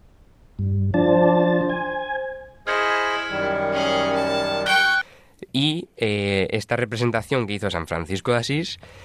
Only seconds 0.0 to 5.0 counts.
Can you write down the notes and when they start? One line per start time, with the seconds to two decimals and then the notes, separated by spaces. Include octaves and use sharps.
0.59 G2
0.94 F3 D4 C5 A5
1.69 G#5
2.67 E4 G#4 C5 D#5 F6 G#6 C#7
3.30 F#2 D#3 G3
3.72 C#4 G#4
4.15 A5
4.66 G5 C#6 F#6 G7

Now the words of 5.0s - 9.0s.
Y eh, esta representación que hizo San Francisco de Asís